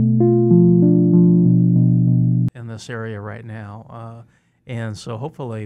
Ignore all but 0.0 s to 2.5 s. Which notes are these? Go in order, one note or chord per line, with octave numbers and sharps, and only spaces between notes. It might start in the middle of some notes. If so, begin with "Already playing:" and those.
Already playing: B2 A3
F4
F3
D4
F3
B2
B2
B2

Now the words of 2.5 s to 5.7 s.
in this area right now, uh, and so hopefully